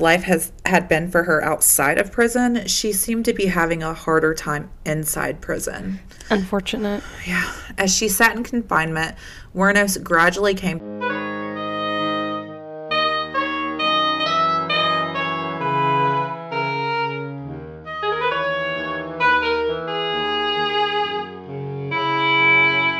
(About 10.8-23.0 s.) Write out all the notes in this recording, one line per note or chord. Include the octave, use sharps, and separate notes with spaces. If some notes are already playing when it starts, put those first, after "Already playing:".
Already playing: G#2
B4
D#3 C#5
G#2 D#5
D#3
D#3
D#2 D#5
D#3 C#5
F#2 D#5
D#5
E3 E5
F#2 D#5
E3 C#5
C#3 B4
E3
C#3 A#4
C#3
D#2
D#2 D#5
G#4
A#4
B4
E3 C#5
D#2
D#2 B4
A#4
E3
G#4
D#2
D#2
F#2
C#3
C#3 E4
F#2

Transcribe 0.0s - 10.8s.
life has had been for her outside of prison, she seemed to be having a harder time inside prison. Unfortunate. Yeah. As she sat in confinement, Wuornos gradually came